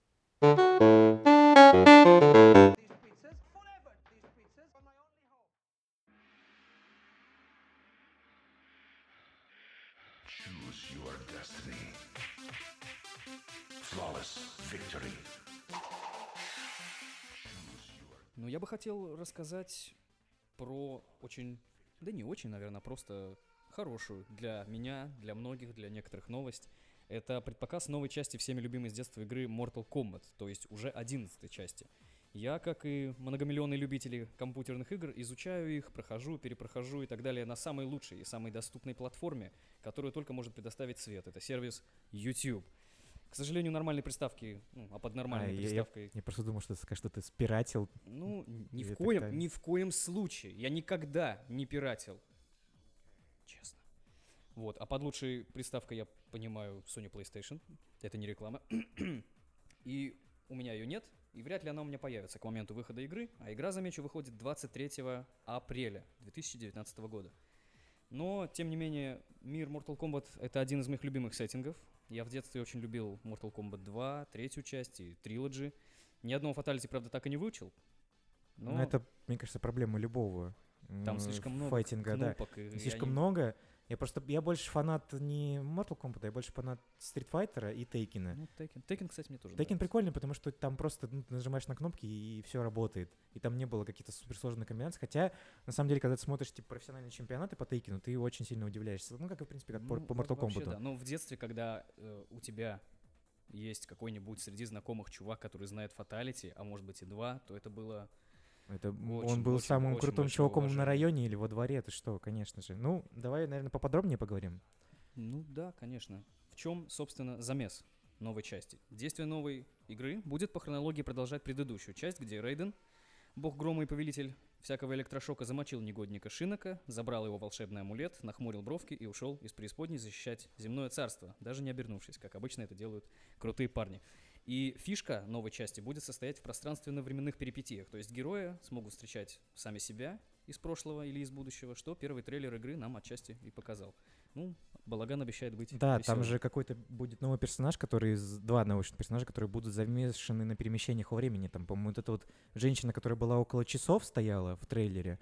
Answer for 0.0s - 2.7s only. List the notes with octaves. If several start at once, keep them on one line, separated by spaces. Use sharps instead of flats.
D3
F#4
A2
D4
C#4
F#2
D4
F3
D3
A2
G2